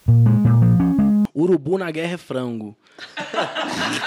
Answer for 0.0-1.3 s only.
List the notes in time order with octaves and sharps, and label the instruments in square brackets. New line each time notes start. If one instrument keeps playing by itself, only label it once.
[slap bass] A#2
G#3
A#2
F3
C#4
G#3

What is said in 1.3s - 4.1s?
Urubu na guerra é frango.